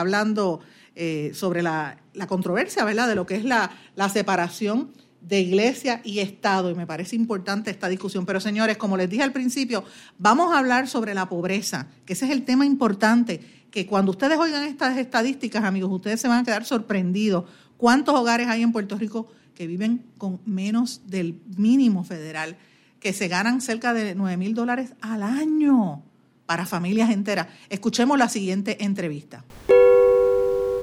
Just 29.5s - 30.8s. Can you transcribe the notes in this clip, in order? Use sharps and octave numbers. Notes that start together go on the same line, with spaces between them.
G4 B4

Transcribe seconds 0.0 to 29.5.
hablando eh, sobre la, controversia, ¿verdad?, de lo que es la, la separación de iglesia y Estado, y me parece importante esta discusión. Pero señores, como les dije al principio, vamos a hablar sobre la pobreza, que ese es el tema importante, que cuando ustedes oigan estas estadísticas, amigos, ustedes se van a quedar sorprendidos cuántos hogares hay en Puerto Rico que viven con menos del mínimo federal, que se ganan cerca de 9 mil dólares al año para familias enteras. Escuchemos la siguiente entrevista.